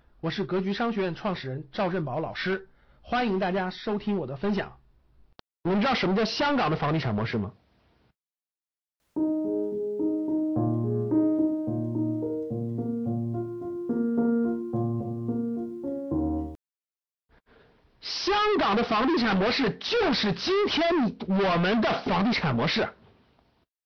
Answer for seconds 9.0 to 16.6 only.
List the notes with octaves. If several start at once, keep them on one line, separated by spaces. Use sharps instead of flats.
D#4
G#3
G#3
D#4
D#4
A#2
G#3
D#4
D#4
A#2
D#4
A#4
A#2
A#3
A#2
F4
F4
A#3
A#3
F4
A#2
A#2
A#3
F4
C#4
D#2